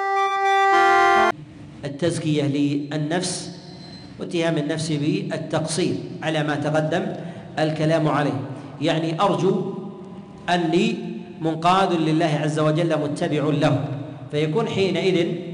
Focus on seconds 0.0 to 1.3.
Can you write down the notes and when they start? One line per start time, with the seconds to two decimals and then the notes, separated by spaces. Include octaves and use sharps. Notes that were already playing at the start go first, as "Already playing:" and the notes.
Already playing: G4
0.16 D6
0.30 G4
0.44 D6
0.73 F4 C6
1.15 A3